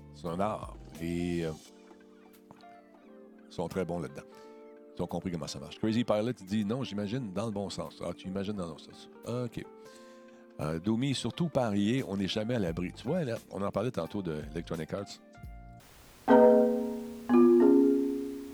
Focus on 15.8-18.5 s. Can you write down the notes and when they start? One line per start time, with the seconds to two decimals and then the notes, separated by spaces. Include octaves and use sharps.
16.28 A#3 C4 G#4 B4 D#5 A#5
17.29 B3 F4
17.60 C#4 G#4